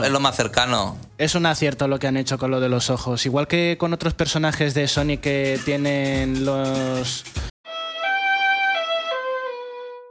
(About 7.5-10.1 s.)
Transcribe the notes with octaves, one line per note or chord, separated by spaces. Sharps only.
E5
G5
E5
C5
B4